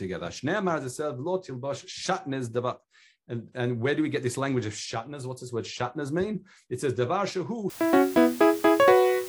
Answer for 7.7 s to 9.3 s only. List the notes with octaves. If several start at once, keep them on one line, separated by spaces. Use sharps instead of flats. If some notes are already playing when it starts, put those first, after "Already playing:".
E4
C#4 F#4
B3 E4
E4 G#4
E4 G#4
C#5
F#4 B4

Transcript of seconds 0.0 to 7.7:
together. And, and where do we get this language of shatnez? What's this word shatnez mean? It says davar shahu